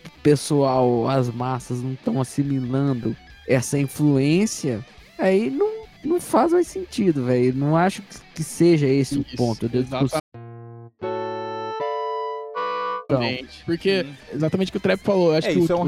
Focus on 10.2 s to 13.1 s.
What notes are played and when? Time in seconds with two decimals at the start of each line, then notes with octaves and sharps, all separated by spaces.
10.34 A#2
11.02 A2 F#4 A4 C#5
11.80 A4 D5 F5 B5
12.56 B4 C#6 D6